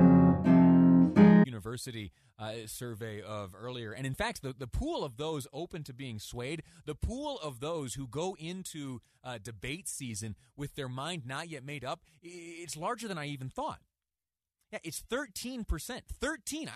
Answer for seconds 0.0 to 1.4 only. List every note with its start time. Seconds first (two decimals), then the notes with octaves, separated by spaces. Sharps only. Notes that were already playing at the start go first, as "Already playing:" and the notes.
Already playing: F2 C#3 F#3 C4
0.44 F2 C3 F3 C4 D#4
1.16 F3 G#3 D#4 A#4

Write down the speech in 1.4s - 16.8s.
University uh, survey of earlier. And in fact, the, the pool of those open to being swayed, the pool of those who go into uh, debate season with their mind not yet made up, it's larger than I even thought. Yeah, it's 13%. 13.